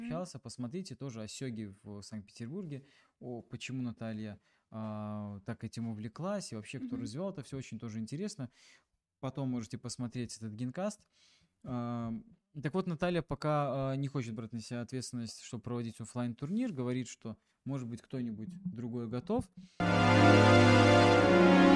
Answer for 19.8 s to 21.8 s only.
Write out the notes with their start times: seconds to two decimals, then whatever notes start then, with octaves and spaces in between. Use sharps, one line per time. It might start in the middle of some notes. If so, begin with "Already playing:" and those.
Already playing: G#2 F3 B3 D4 F5
20.00 F5
20.69 F5
21.04 G#2 F#3 C#4 F4